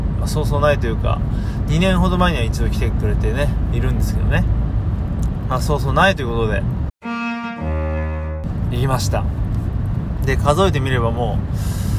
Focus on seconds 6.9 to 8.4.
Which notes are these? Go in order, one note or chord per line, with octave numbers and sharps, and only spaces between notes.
A#3
D#2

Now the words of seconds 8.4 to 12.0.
行きました。で数えてみればも